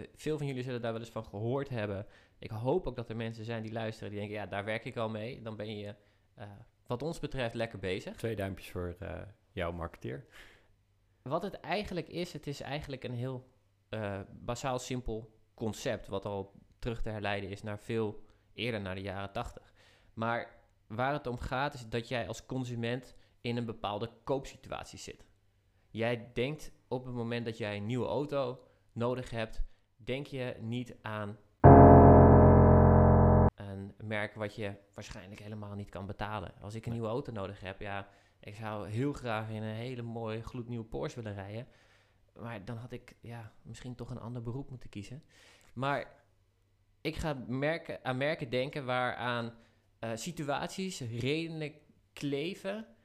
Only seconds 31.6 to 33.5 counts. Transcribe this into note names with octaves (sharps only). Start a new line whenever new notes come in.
F1 F2 C#3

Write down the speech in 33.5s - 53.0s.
een merk wat je waarschijnlijk helemaal niet kan betalen. Als ik een nieuwe auto nodig heb, ja, ik zou heel graag in een hele mooie gloednieuwe Porsche willen rijden. Maar dan had ik ja, misschien toch een ander beroep moeten kiezen. Maar ik ga merken, aan merken denken waaraan eh situaties, redenen kleven